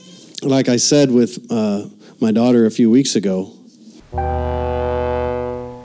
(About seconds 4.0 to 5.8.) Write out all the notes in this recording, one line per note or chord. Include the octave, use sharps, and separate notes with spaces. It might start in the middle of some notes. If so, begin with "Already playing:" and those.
D#2 B2 G5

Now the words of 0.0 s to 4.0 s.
like I said with uh, my daughter a few weeks ago,